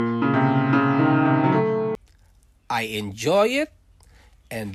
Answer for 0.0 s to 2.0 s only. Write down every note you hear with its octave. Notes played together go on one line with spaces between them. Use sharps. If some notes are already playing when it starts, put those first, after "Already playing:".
Already playing: A#2
C#3
C3
C#3
D#3
C3
F#3
A3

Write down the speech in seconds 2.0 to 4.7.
i enjoy it and